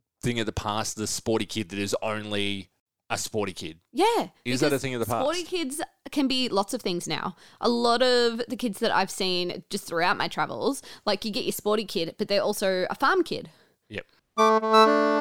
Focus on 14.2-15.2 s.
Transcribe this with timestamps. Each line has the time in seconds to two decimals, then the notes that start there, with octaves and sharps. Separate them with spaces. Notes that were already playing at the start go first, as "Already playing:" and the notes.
14.38 A3 D6
14.62 A3
14.73 E6
14.86 D4